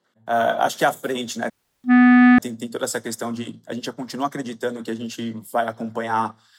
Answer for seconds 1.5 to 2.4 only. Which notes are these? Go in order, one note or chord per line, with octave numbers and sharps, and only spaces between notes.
B3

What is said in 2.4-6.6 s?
Tem, tem toda essa questão de a gente continua acreditando que a gente vai acompanhar